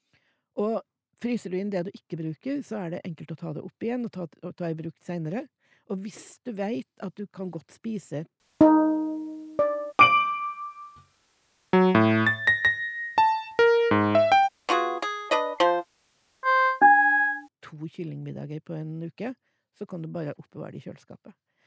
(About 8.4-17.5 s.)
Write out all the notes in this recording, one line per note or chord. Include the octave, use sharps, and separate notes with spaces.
D#4
D5
D6 D7 F#7
F#3
A2
A6
A#6
A#6
A5
A#4
G#2
E5
G5
B3 F4 F#4 G#4
G#4
D4 B4 D#5
F3 C5
C5
D4 G#5